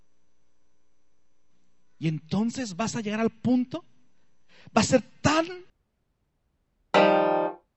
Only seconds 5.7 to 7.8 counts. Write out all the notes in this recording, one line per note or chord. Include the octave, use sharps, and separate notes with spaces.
D#3 F3 G3 B5